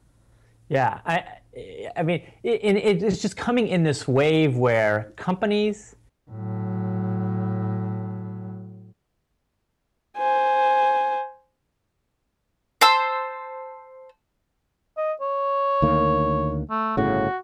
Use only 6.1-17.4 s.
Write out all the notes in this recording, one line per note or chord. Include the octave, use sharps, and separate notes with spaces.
A2 F#3
C5 G#5
C5 A5 E6
D#5
C#5
D2 D#3 A#3
A3
G1 A2 C#3 F#4